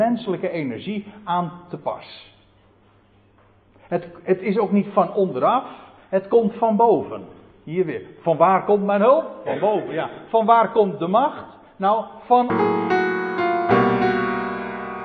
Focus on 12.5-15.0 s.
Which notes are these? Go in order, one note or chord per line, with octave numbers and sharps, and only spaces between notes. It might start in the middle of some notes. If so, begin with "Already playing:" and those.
Already playing: A2 F#3 A#3
G#4
F#4
F4
C2 B2 G3 A#3
F#4